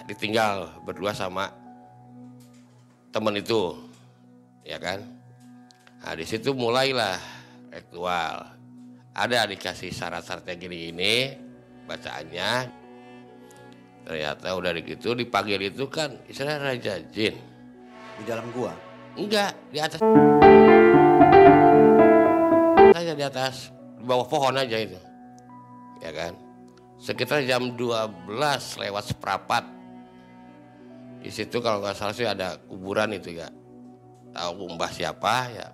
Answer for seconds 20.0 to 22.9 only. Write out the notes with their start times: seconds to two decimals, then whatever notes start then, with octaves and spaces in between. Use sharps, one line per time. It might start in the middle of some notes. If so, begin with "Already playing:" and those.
Already playing: A3
20.15 D3
20.42 A3 G4
20.68 F4
20.93 D3
21.20 D3 F4
21.32 G4
21.45 D3 F4
21.72 A3
21.99 E4
22.25 E4
22.51 E4
22.77 A3 G4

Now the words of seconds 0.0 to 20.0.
ditinggal berdua sama temen itu ya kan? Nah di situ mulailah ritual ada dikasih syarat-syaratnya gini-gini bacaannya. Ternyata udah gitu dipanggil itu kan istilah raja jin. Di dalam gua. enggak di atas